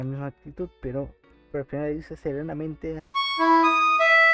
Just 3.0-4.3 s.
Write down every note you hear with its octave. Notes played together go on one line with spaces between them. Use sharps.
C#6
E4
D#6
E5